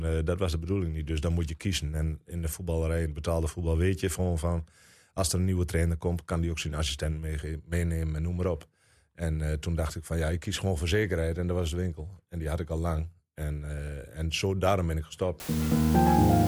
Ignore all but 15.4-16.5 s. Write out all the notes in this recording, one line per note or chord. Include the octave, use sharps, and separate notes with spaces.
D#2
D#2
F3 G5
G#5
G#2
F5